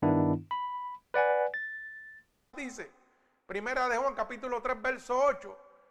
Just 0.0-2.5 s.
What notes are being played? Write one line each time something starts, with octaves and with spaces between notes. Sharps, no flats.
G2 D#3 B3 D4 E4
B5
B4 D5 F#5 G#5
A6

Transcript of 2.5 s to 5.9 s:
dice, primera de Juan capítulo 3, verso 8,